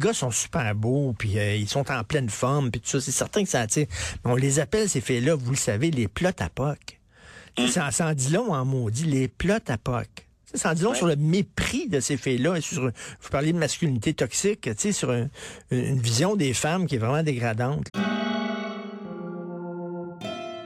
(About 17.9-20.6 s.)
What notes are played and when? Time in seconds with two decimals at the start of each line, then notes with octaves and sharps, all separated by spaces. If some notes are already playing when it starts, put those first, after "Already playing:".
17.94 G3 G#3 A#3 E5 C#6 F#6
19.05 F3
20.21 F4 E5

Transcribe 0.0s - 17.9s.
gars sont super beaux, puis euh, ils sont en pleine forme, puis tout ça. C'est certain que ça attire. Mais on les appelle ces filles-là, vous le savez, les plots à poc. Ça, ça en dit long en maudit, les plots à POC. Ça en dit long sur le mépris de ces filles-là. Sur, vous parlez de masculinité toxique, tu sais, sur une vision des femmes qui est vraiment dégradante.